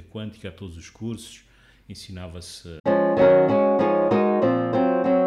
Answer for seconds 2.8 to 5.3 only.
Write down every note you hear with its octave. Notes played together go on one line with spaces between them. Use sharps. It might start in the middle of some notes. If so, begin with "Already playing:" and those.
F3 G#3 C#4
D#3 F#3 C#4 F#4 A#4
G#3 C#4 F#4
F3 G#3 D#4 G#4 C#5
G#3 D#4 F#4 A#4 D#5
A#2 F3 C4
F#3 C4 F4 C5
F#3 C4 F#4